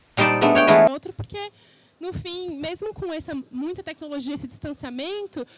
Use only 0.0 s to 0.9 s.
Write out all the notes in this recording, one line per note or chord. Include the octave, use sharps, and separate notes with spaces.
A#2 G3 D#4 C5 D5 A5
G#3 A3 B3 D4
C#5 F#5 G5
E3 G#3 A3 F4 B4